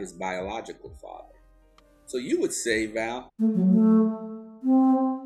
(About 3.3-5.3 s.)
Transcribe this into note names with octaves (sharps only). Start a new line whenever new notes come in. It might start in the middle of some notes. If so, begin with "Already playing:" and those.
A3
F#3
A3
C4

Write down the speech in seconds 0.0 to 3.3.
his biological father. So you would say, Val,